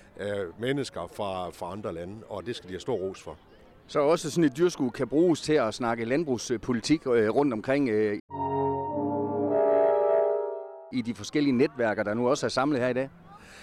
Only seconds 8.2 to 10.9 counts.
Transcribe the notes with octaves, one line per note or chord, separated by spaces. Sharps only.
F#2 C#3 A#5
G#2 C#3 A#3 D4
G4 G#4 A#4 D5 E5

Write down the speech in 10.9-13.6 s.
i de forskellige netværker, der nu også er samlet her i dag?